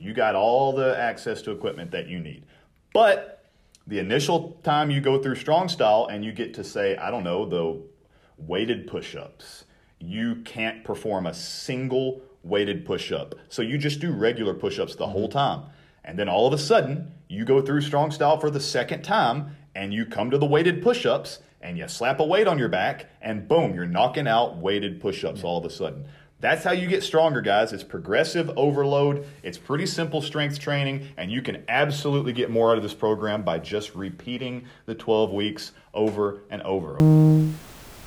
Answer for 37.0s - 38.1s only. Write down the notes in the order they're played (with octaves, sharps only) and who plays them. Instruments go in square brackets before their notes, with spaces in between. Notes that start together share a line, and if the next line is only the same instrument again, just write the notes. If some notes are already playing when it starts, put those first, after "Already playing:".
Already playing: [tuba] D#3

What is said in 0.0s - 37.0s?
You got all the access to equipment that you need. But the initial time you go through strong style and you get to say, I don't know, the weighted push ups, you can't perform a single weighted push up. So you just do regular push ups the whole mm-hmm. time. And then all of a sudden, you go through strong style for the second time and you come to the weighted push ups and you slap a weight on your back and boom, you're knocking out weighted push ups all of a sudden. That's how you get stronger, guys. It's progressive overload. It's pretty simple strength training, and you can absolutely get more out of this program by just repeating the 12 weeks over and over.